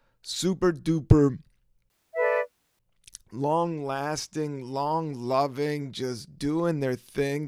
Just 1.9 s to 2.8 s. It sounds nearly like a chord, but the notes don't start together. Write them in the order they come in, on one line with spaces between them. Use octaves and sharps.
E5 B4 A4 D5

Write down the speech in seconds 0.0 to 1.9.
super duper